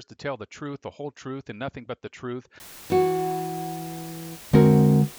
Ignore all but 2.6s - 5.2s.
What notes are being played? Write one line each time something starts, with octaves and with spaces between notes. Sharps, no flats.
E3 F#4
D3 G#3 C4 F#4 A#4